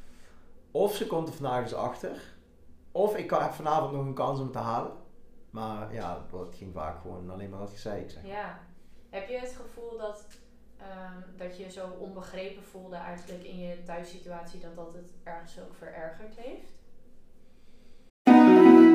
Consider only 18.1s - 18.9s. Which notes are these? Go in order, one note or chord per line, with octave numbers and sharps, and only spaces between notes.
B3 D#4
F#3
E4
B3